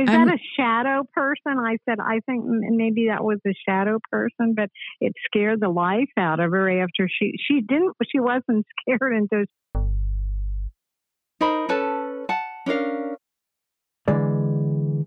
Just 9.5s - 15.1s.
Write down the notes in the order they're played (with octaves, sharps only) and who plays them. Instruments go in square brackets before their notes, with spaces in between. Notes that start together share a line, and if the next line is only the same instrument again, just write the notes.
[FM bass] G1
[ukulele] D#4 A#4 C5 B5
C#4 A4 B4 A5
F#5 A5
C#4 D4 A#4 F5
[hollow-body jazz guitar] D3 E3 G#3 D5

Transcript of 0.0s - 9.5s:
Is I'm, that a shadow person? I said, I think maybe that was a shadow person, but it scared the life out of her after she she didn't she wasn't scared until